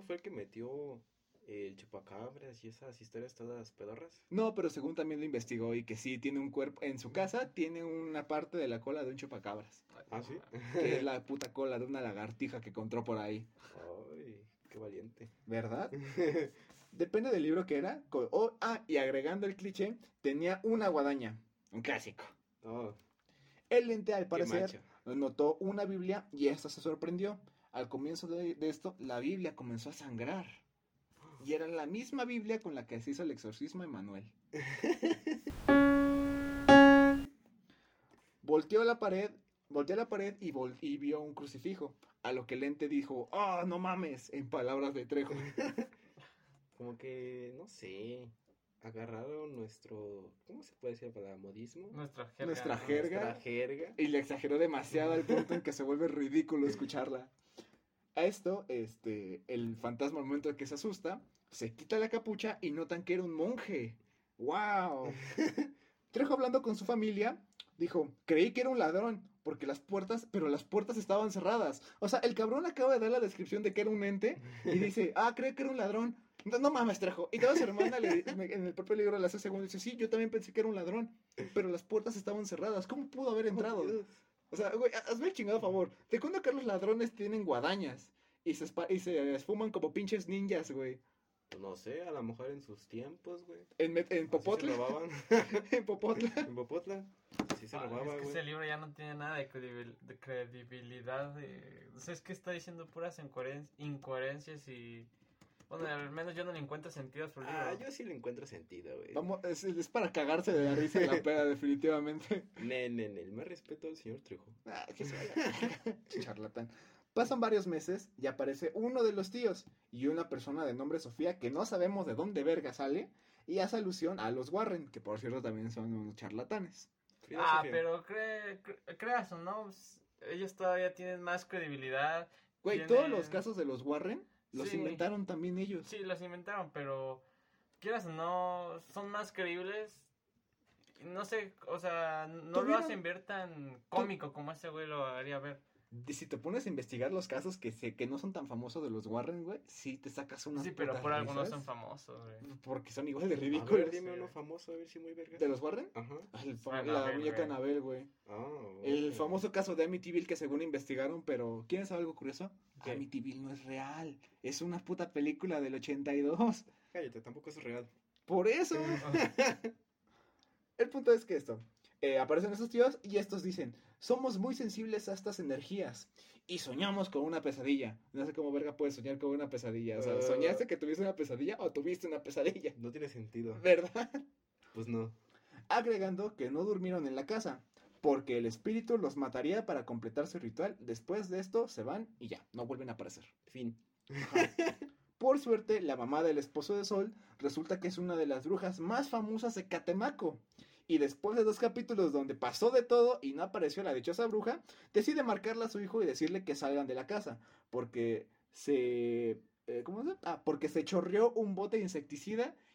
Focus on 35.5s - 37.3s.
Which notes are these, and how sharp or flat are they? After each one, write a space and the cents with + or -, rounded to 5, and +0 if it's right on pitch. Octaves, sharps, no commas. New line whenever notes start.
C#4 +20
C#4 +0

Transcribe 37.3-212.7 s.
volteó a la pared, volteó la pared y, vol- y vio un crucifijo. A lo que el ente dijo, ¡ah, no mames! En palabras de Trejo. Como que, no sé, agarraron nuestro, ¿cómo se puede decir para modismo? Nuestra jerga. Nuestra jerga. Nuestra jerga. Y le exageró demasiado al punto en que se vuelve ridículo escucharla. A esto, este, el fantasma al momento de que se asusta, se quita la capucha y notan que era un monje. ¡Wow! Trejo hablando con su familia, dijo, creí que era un ladrón, porque las puertas, pero las puertas estaban cerradas. O sea, el cabrón acaba de dar la descripción de que era un ente y dice, ah, creo que era un ladrón. No, no mames, Trejo. Y toda su hermana le- en el propio libro le hace segundo dice, sí, yo también pensé que era un ladrón, pero las puertas estaban cerradas. ¿Cómo pudo haber entrado? Oh. O sea, güey, hazme el chingado favor. ¿De cuándo que los ladrones tienen guadañas? Y se, y se esfuman como pinches ninjas, güey. Pues no sé, a lo mejor en sus tiempos, güey. En, en Así se Popotla. robaban. en Popotla. en Popotla. Así se Ah, robaba, es que güey. ese libro ya no tiene nada de, credibil- de credibilidad. De... O sea, es que está diciendo puras incoheren- incoherencias y... Bueno, al menos yo no le encuentro sentido a su libro. Ah, yo sí le encuentro sentido, güey. Vamos, es, es para cagarse de la risa y la peda, definitivamente. Ne, ne, ne, más respeto al señor Trejo. Ah, que se vaya. Charlatán. Pasan varios meses y aparece uno de los tíos y una persona de nombre Sofía que no sabemos de dónde verga sale y hace alusión a los Warren, que por cierto también son unos charlatanes. Frida Ah, Sofía. pero cre- cre- creas o no, pues, ellos todavía tienen más credibilidad. Güey, tienen- todos los casos de los Warren los Sí. inventaron también ellos. Sí, los inventaron, pero quieras o no, son más creíbles. No sé, o sea, no lo ¿Tuvieron- hacen ver tan cómico como ese güey lo haría ver. Si te pones a investigar los casos que, se, que no son tan famosos de los Warren, güey, sí te sacas unas Sí, pero por algo no son famosos, güey. Porque son igual de A ridículos. ver, dime sí. uno famoso, a ver si muy verga. ¿De los Warren? Ajá. El fa- Anabel, la güey. muñeca Anabel, güey. Ah, El famoso caso de Amityville que según investigaron, pero ¿quieren saber algo curioso? ¿Qué? Amityville no es real. Es una puta película del 82. Cállate, tampoco es real. Por eso. El punto es que esto. Eh, aparecen estos tíos y estos dicen, somos muy sensibles a estas energías y soñamos con una pesadilla. No sé cómo verga puedes soñar con una pesadilla. O sea, Ah. ¿soñaste que tuviste una pesadilla o tuviste una pesadilla? No tiene sentido. ¿Verdad? Pues no. Agregando que no durmieron en la casa, porque el espíritu los mataría para completar su ritual. Después de esto se van y ya, no vuelven a aparecer. Fin. Por suerte, la mamá del esposo de Sol resulta que es una de las brujas más famosas de Catemaco. Y después de dos capítulos donde pasó de todo y no apareció la dichosa bruja, decide marcarle a su hijo y decirle que salgan de la casa. Porque se... eh, ¿Cómo se Ah, porque se chorreó un bote de insecticida